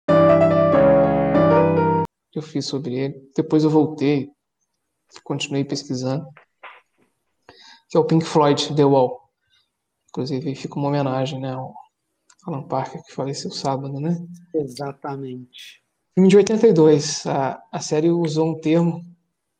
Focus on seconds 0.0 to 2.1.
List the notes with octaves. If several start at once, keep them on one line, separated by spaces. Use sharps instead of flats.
G2 E3 D5
E5
E5
D5
C#2 C#3 E3 C#5
C#5
G2 E3 D5
A#4
B4
A#4